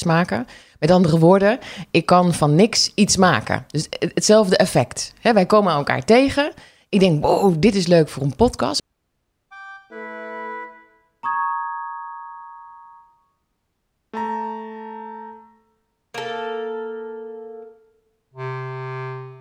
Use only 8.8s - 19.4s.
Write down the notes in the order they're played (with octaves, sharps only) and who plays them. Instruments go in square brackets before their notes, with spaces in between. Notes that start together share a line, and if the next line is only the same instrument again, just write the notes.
[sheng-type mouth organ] G5 D6
[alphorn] A3 [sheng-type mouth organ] E4 B4
[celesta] A#5 C#6 D#6 G#6
[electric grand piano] A3 A5 A#5
[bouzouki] A#3 A4
[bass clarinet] C3